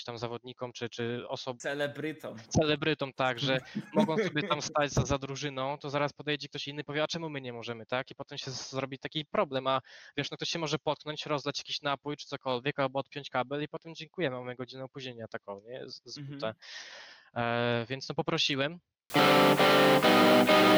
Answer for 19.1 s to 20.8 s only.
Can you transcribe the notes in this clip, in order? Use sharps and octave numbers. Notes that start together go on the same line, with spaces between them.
D3 G3 C4
D3 G3 C4
B2 G3 B3 D#4
B2 G3 B3 D#4